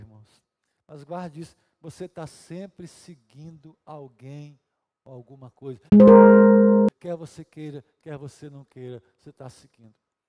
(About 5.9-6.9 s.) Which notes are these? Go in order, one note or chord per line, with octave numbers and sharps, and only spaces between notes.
G#3
C5
A#4